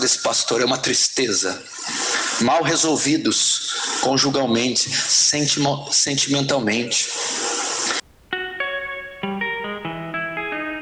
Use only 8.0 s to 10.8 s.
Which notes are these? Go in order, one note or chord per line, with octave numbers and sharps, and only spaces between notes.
F#4
C#5
G3
A#4
G#3
E3
E4
G#4
D#4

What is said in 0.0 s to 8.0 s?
desse pastor, é uma tristeza. Mal resolvidos conjugalmente, sentimentalmente.